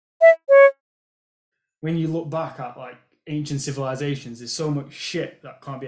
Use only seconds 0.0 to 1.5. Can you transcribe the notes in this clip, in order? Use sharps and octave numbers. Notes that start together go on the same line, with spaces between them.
E5
C#5